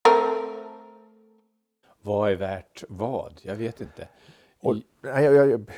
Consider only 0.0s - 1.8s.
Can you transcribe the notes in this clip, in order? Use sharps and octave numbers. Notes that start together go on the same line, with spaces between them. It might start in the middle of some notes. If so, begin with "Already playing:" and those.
A3 C4 A#4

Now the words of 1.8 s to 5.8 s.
vad är värt vad? Jag vet inte. Och, jag, jag,